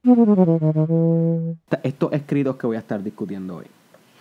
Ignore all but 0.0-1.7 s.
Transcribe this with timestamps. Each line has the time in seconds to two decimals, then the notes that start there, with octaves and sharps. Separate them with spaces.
0.05 B3
0.16 A#3
0.26 G#3
0.36 F#3
0.46 E3
0.60 D#3
0.74 D#3
0.88 E3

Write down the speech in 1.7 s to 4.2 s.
estos escritos que voy a estar discutiendo hoy.